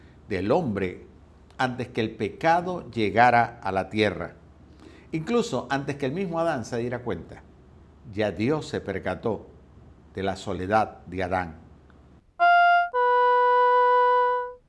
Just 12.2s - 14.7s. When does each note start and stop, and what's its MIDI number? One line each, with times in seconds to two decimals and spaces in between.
12.41 12.83 77
12.95 14.53 71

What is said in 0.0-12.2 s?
del hombre antes que el pecado llegara a la tierra. Incluso antes que el mismo Adán se diera cuenta ya Dios se percató de la soledad de Adán.